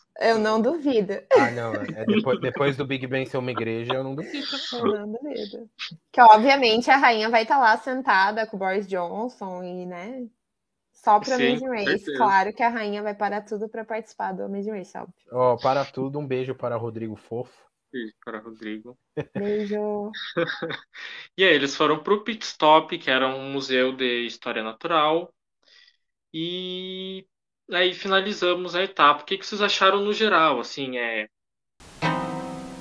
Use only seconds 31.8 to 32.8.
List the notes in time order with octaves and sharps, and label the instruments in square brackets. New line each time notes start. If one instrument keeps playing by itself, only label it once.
[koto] E3 F#3 G3 B3 C4 D#4